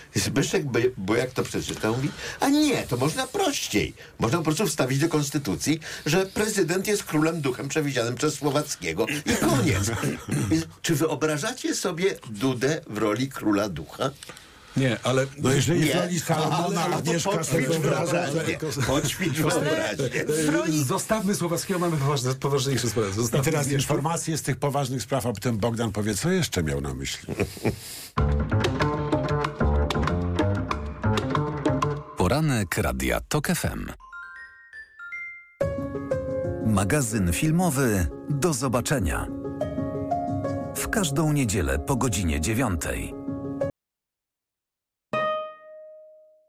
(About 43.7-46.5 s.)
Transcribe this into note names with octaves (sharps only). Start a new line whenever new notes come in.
D#5